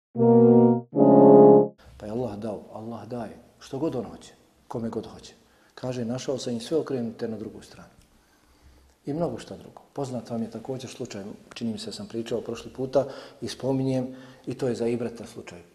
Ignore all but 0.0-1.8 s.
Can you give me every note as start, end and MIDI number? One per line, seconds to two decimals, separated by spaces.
0.17 0.73 47
0.17 0.73 58
0.95 1.60 49
0.95 1.60 53
0.95 1.60 56
0.95 1.60 57
0.95 1.60 61
0.95 1.60 62